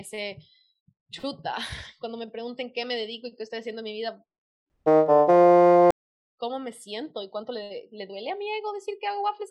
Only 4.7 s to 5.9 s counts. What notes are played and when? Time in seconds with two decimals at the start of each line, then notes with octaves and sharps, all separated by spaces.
4.87 D#3
5.08 D3
5.29 F3